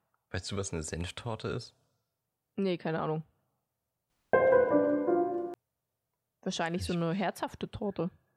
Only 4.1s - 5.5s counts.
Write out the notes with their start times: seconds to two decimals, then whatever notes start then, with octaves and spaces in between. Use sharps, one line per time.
4.33 C5
4.52 B4
4.70 D4
5.07 F4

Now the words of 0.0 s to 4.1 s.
Weißt du, was eine Senftorte ist? Nee, keine Ahnung.